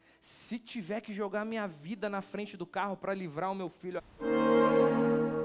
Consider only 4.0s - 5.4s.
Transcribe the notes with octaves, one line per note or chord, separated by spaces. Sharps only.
D#3 A#3 C#4 C5